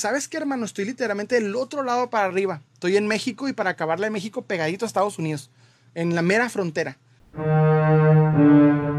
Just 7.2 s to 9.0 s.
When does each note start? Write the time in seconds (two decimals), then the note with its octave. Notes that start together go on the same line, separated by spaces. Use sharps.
7.37 D#3
8.36 D3